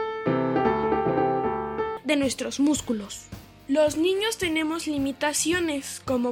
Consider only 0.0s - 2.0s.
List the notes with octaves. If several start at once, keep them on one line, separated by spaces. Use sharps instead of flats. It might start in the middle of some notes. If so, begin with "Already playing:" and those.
Already playing: A4
C3 E3 C4
G4
D2 A4
A4
G4
C3 E3 C4
G4
D2 A4
A4